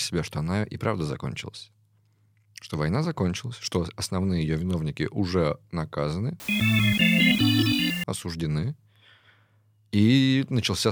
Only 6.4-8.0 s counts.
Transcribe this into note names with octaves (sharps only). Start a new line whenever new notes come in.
G#3
A2 A3
G#3
F3 A3
G#3 B3
A2 B3 D4
E4
B3 D4
F3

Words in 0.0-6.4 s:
себя, что она и правда закончилась. Что война закончилась, что основные ее виновники уже наказаны,